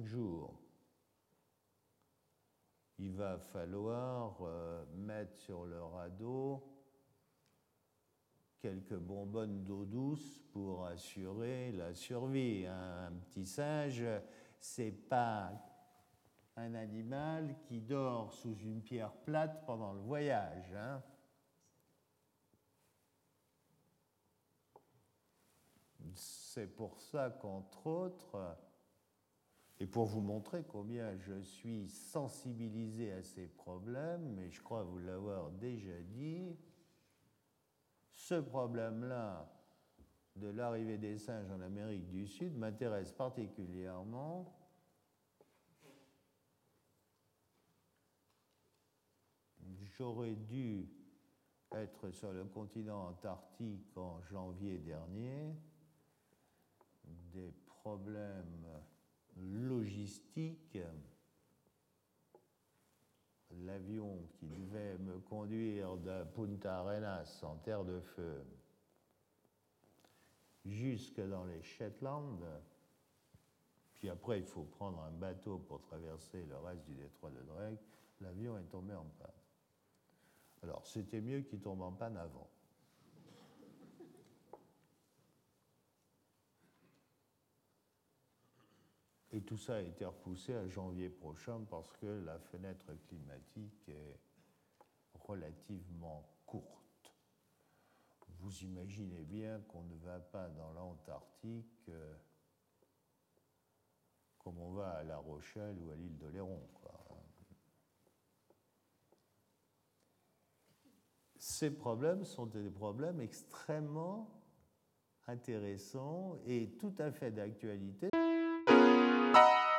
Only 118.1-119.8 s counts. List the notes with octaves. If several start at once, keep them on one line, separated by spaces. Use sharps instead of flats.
E4
B3 C#4 F4 G#4 A#4 B4
D#5 F#5 A#5 B5 E6